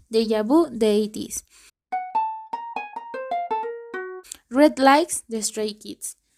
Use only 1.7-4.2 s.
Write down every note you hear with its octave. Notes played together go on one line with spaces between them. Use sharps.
F#5
A5
A#5
G#5
A#5
C5
F5
A4
A#4
F#4